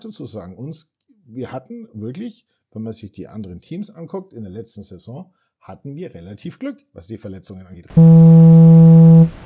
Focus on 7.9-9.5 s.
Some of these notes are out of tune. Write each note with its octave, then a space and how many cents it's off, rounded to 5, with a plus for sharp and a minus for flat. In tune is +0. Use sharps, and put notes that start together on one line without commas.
E3 -10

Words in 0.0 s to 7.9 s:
dazu sagen, uns, wir hatten wirklich, wenn man sich die anderen Teams anguckt, in der letzten Saison hatten wir relativ Glück, was die Verletzungen angeht.